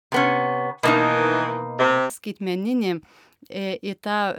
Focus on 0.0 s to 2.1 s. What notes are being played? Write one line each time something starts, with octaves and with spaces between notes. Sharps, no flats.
C3 B3 C#4
B2 D#3 E3 A#3 D#4
C3